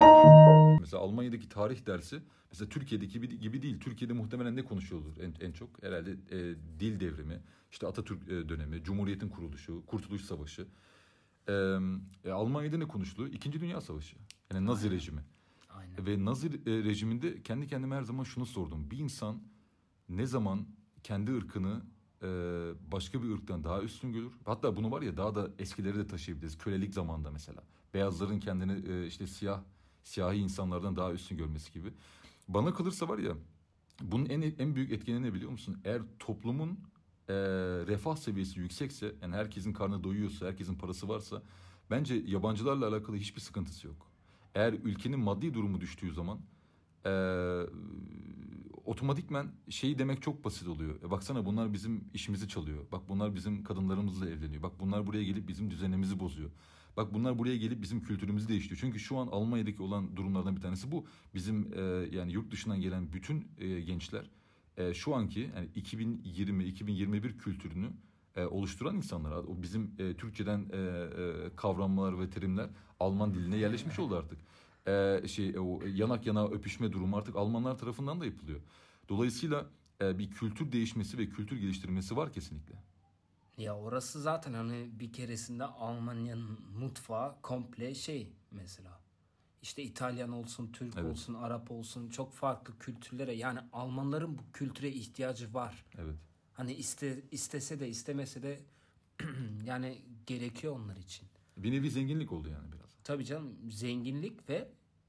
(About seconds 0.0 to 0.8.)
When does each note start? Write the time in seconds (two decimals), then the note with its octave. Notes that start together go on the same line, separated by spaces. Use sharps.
0.01 D#4 A#5
0.23 D#3
0.47 A#4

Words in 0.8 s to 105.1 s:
Mesela Almanya'daki tarih dersi mesela Türkiye'deki gibi, gibi değil. Türkiye'de muhtemelen ne konuşuyordur en, en çok? Herhalde e, dil devrimi, işte Atatürk e, dönemi, Cumhuriyet'in kuruluşu, Kurtuluş Savaşı. E, e, Almanya'da ne konuşuluyor? İkinci Dünya Savaşı. Yani Nazi Aynen. rejimi. Aynen. Ve Nazi e, rejiminde kendi kendime her zaman şunu sordum. Bir insan ne zaman kendi ırkını e, başka bir ırktan daha üstün görür? Hatta bunu var ya daha da eskileri de taşıyabiliriz. Kölelik zamanında mesela. Beyazların kendini e, işte siyah siyahi insanlardan daha üstün görmesi gibi. Bana kalırsa var ya bunun en en büyük etkeni ne biliyor musun? Eğer toplumun e, refah seviyesi yüksekse, yani herkesin karnı doyuyorsa, herkesin parası varsa bence yabancılarla alakalı hiçbir sıkıntısı yok. Eğer ülkenin maddi durumu düştüğü zaman e, otomatikmen şeyi demek çok basit oluyor. E, baksana bunlar bizim işimizi çalıyor. Bak bunlar bizim kadınlarımızla evleniyor. Bak bunlar buraya gelip bizim düzenimizi bozuyor. Bak bunlar buraya gelip bizim kültürümüzü değiştiriyor. Çünkü şu an Almanya'daki olan durumlardan bir tanesi bu. Bizim e, yani yurt dışından gelen bütün e, gençler e, şu anki yani 2020-2021 kültürünü e, oluşturan insanlar. O bizim e, Türkçeden e, e, kavramlar ve terimler Alman diline yerleşmiş oldu artık. E, şey o yanak yana öpüşme durumu artık Almanlar tarafından da yapılıyor. Dolayısıyla e, bir kültür değişmesi ve kültür geliştirmesi var kesinlikle. Ya orası zaten hani bir keresinde Almanya'nın mutfağı komple şey mesela. İşte İtalyan olsun, Türk Evet. olsun, Arap olsun çok farklı kültürlere yani Almanların bu kültüre ihtiyacı var. Evet. Hani iste, istese de istemese de yani gerekiyor onlar için. Bir nevi zenginlik oldu yani biraz. Tabii canım zenginlik ve